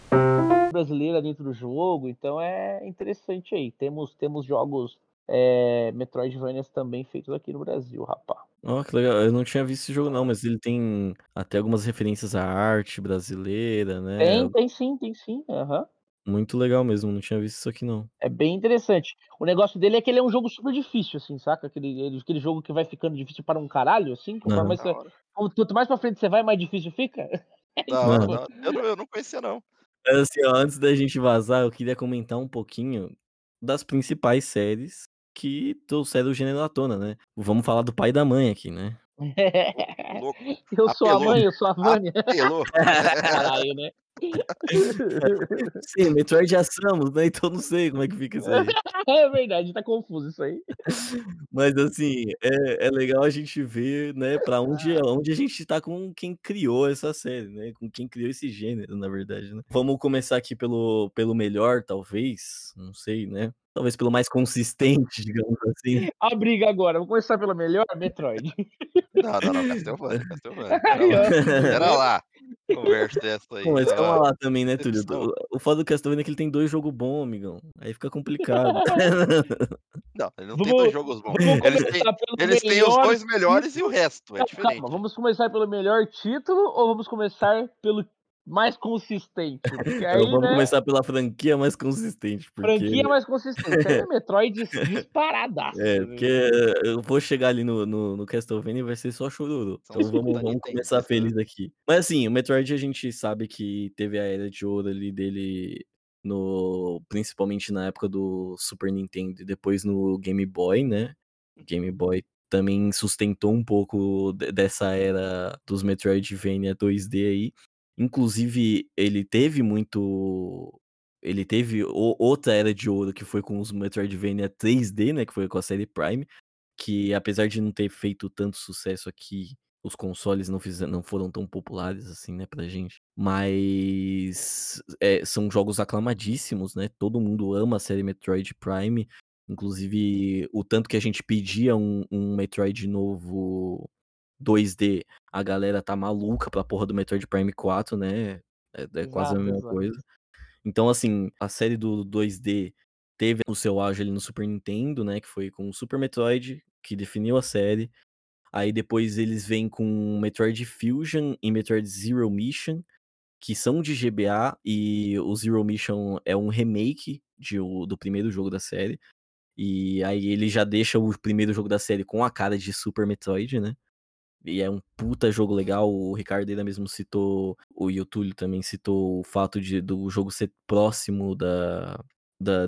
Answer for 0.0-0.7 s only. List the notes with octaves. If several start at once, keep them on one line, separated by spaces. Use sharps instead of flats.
C3 C4
E4
F4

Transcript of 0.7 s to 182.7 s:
brasileira dentro do jogo, então é interessante aí. Temos, temos jogos é, Metroidvanias também feitos aqui no Brasil, rapá. Ó, que legal. Eu não tinha visto esse jogo, não, mas ele tem até algumas referências à arte brasileira, né? Tem, tem sim, tem sim. aham. Muito legal mesmo, não tinha visto isso aqui, não. É bem interessante. O negócio dele é que ele é um jogo super difícil, assim, saca? Aquele, ele- aquele jogo que vai ficando difícil para um caralho, assim. Mais você- quanto mais pra frente você vai, mais difícil fica. Hora, Mano. da hora. Eu, não, eu não conhecia, não. Assim, ó, antes da gente vazar, eu queria comentar um pouquinho das principais séries que trouxeram o gênero à tona, né? Vamos falar do pai e da mãe aqui, né? Louco. eu sou a Apelou. mãe, eu sou a Vânia. Apelou. Caralho, né? Sim, Metroid já Samus, né? Então não sei como é que fica isso aí. É verdade, tá confuso isso aí. Mas assim, é, é legal a gente ver, né, pra onde, onde a gente tá com quem criou essa série, né? Com quem criou esse gênero, na verdade, né? Vamos começar aqui pelo, pelo melhor, talvez. Não sei, né? Talvez pelo mais consistente, digamos assim. A briga agora, vou começar pela melhor, Metroid. Não, não, não. Castlevania, Castlevania. Aí, Pera lá. Conversa dessa aí. Pô, mas calma lá também, né, Túlio? O, o foda do Castlevania é que ele tem dois jogos bons, amigão. Aí fica complicado. Não, ele não Vamos- tem dois jogos bons. Eles têm, pelo eles têm os dois melhores e o resto. É diferente. calma, vamos começar pelo melhor título ou vamos começar pelo mais consistente? Porque aí, Então, vamos né, começar pela franquia mais consistente. Porque... franquia mais consistente. É Metroid disparadaço. É, né? porque eu vou chegar ali no, no, no Castlevania e vai ser só chororô. Então os vamos, vamos começar né? feliz aqui. Mas assim, o Metroid a gente sabe que teve a era de ouro ali dele, no, principalmente na época do Super Nintendo e depois no Game Boy, né? Game Boy também sustentou um pouco de- dessa era dos Metroidvania 2D aí. Inclusive, ele teve muito. Ele teve o- outra era de ouro que foi com os Metroidvania 3D, né? Que foi com a série Prime. Que apesar de não ter feito tanto sucesso aqui, os consoles não, fizeram, não foram tão populares assim, né, pra gente. Mas é, são jogos aclamadíssimos, né? Todo mundo ama a série Metroid Prime. Inclusive, o tanto que a gente pedia um, um Metroid novo 2D, a galera tá maluca pra porra do Metroid Prime 4, né? É, é quase a Exato, mesma exato. coisa. Então, assim, a série do 2D teve o seu auge ali no Super Nintendo, né? Que foi com o Super Metroid, que definiu a série. Aí depois eles vêm com Metroid Fusion e Metroid Zero Mission, que são de GBA, e o Zero Mission é um remake de, do primeiro jogo da série. E aí ele já deixa o primeiro jogo da série com a cara de Super Metroid, né? E é um puta jogo legal. O Ricardo ainda mesmo citou, o Yotulio também citou o fato de, do jogo ser próximo da, da,